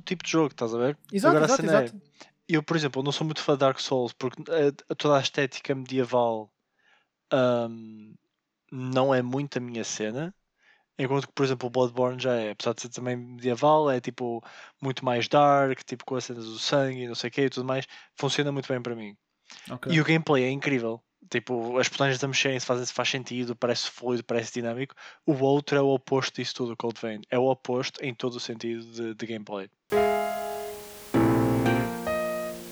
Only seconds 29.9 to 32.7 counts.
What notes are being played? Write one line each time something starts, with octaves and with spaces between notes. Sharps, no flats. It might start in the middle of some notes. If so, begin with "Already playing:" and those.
G#3 G#4 E5 F5
A#1 A2 C3
F3 A#3 G5
D#5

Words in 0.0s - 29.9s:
tipo de jogo, estás a ver? Exato, Agora a exato, cena é- exato. eu, por exemplo, não sou muito fã de Dark Souls porque toda a estética medieval ahm, não é muito a minha cena. Enquanto que, por exemplo, o Bloodborne já é, apesar de ser também medieval, é tipo muito mais dark, tipo com as cenas do sangue e não sei o que e tudo mais, funciona muito bem para mim. Ok. E o gameplay é incrível. Tipo, as personagens a mexerem-se fazem faz sentido, parece fluido, parece dinâmico. O outro é o oposto disso tudo, o Cold Vein. É o oposto em todo o sentido de, de gameplay.